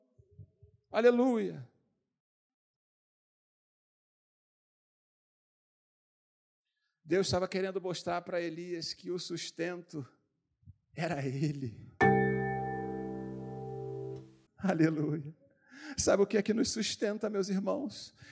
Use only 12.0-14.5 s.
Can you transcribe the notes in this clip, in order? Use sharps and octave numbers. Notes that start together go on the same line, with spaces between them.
C2 G3 A4 G5 A6 C#7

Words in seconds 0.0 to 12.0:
Aleluia. Deus estava querendo mostrar para Elias que o sustento era ele.